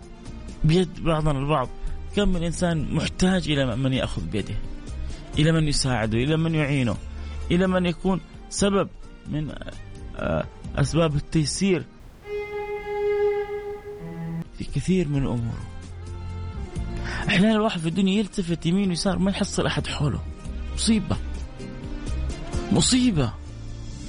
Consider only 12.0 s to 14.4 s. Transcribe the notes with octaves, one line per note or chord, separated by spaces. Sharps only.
G#4
G#4
E3